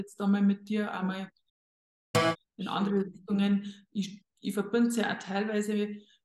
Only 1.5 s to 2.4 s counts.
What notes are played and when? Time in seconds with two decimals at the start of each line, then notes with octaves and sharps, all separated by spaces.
2.15 E3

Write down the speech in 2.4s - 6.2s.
in andere Richtungen. Ich, ich verbinde es ja auch teilweise,